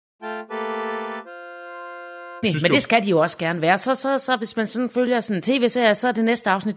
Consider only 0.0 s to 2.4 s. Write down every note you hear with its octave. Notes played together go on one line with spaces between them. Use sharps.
A3 F4 G5 A5 G6
A3 A#3 G4 A4 B4 A5
F4 C5